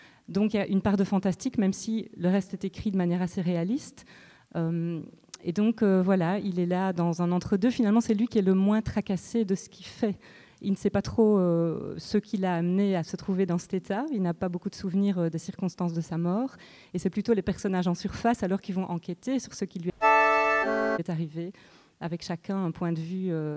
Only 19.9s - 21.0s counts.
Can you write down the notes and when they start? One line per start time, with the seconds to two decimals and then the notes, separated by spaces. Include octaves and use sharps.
20.02 D4 A4 E5 A5
20.62 A3 C#4 G4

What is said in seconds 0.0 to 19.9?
Donc il y a une part de fantastique, même si le reste est écrit de manière assez réaliste. Euh, et donc euh, voilà, il est là dans un entre-deux. Finalement, c'est lui qui est le moins tracassé de ce qu'il fait. Il ne sait pas trop euh, ce qui l'a amené à se trouver dans cet état. Il n'a pas beaucoup de souvenirs euh, des circonstances de sa mort. Et c'est plutôt les personnages en surface alors qu'ils vont enquêter sur ce qui lui